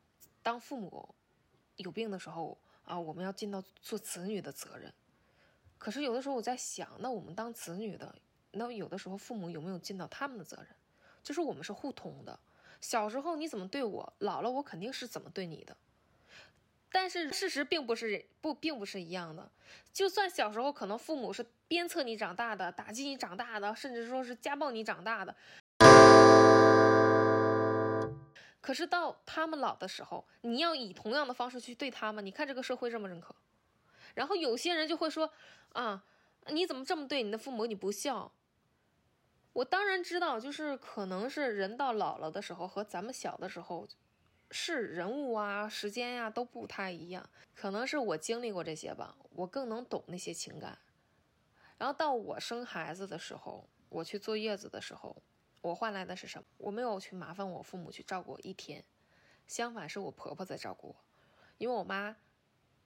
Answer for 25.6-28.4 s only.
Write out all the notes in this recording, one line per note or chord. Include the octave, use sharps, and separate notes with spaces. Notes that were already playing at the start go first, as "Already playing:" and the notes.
A2 C3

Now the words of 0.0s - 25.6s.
当父母有病的时候啊，我们要尽到做子女的责任。可是有的时候我在想，那我们当子女的，那有的时候父母有没有尽到他们的责任？就是我们是互通的。小时候你怎么对我，老了我肯定是怎么对你的。但是事实并不是不并不是一样的。就算小时候可能父母是鞭策你长大的，打击你长大的，甚至说是家暴你长大的，